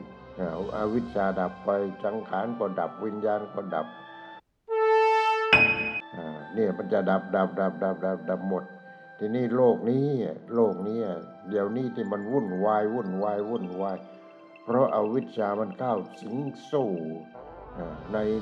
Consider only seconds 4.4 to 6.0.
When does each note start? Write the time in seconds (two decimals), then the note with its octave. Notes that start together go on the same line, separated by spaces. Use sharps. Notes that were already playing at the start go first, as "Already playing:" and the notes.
4.71 A4
5.53 D#7